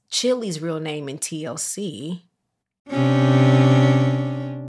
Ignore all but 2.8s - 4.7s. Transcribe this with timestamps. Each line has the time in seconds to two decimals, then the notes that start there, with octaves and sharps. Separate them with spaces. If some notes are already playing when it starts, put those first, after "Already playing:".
2.90 C3 C#4 D4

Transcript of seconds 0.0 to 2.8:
Chilli's real name in TLC.